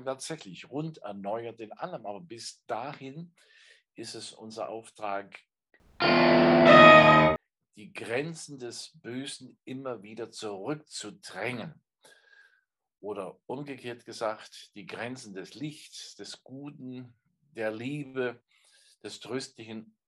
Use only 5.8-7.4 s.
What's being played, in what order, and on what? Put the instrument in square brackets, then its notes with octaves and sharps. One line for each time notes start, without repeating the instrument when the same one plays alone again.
[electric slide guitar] E2 D#3 F4
[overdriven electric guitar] D#2 E5 [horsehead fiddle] D#5